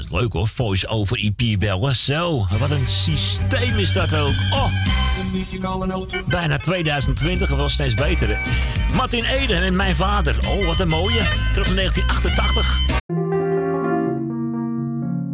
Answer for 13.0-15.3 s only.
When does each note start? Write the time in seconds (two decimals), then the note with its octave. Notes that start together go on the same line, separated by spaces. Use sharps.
13.09 E3 F4
13.17 G4
13.25 F4
13.32 E2 G4
13.40 C#4 F4
13.52 G4
13.57 E2 C#4 F4
13.74 C#4
13.81 A#3 F4
13.90 E4
14.06 C#3
14.30 A#3
14.54 A#3
14.78 C#3
15.02 F3 C#4